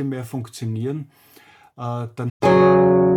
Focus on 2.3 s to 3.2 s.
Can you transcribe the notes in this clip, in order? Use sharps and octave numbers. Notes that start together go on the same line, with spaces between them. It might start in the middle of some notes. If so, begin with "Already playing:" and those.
E2 C#3 F#3 G#4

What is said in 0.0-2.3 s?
mehr funktionieren, äh, dann